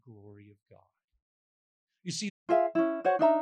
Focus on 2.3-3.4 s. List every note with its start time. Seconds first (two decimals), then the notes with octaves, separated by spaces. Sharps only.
2.49 F4 G#4 E5 F5
2.75 C#4 E4
3.05 F#4 C5 C#5 F#5
3.19 D4 D#4 E5 A#5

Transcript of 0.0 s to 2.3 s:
glory of God. You see,